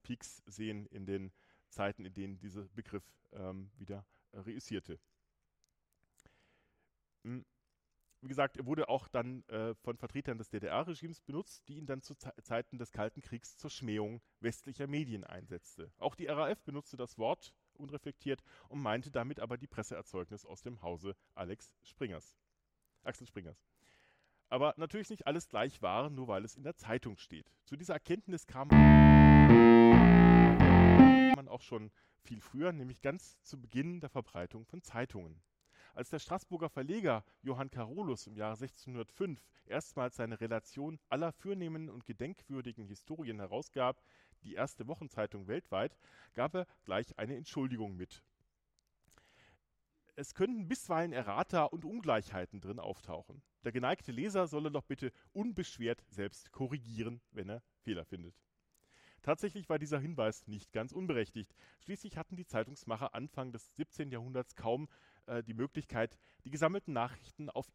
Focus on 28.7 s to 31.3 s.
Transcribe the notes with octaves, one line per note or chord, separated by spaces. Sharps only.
D2
A#2
A#1
F1
C4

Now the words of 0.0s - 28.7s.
Peaks sehen in den Zeiten, in denen dieser Begriff ähm, wieder reüssierte. Hm. Wie gesagt, er wurde auch dann äh, von Vertretern des DDR-Regimes benutzt, die ihn dann zu Ze Zeiten des Kalten Kriegs zur Schmähung westlicher Medien einsetzte. Auch die RAF benutzte das Wort unreflektiert und meinte damit aber die Presseerzeugnis aus dem Hause Alex Springers. Axel Springers. Aber natürlich nicht alles gleich wahr, nur weil es in der Zeitung steht. Zu dieser Erkenntnis kam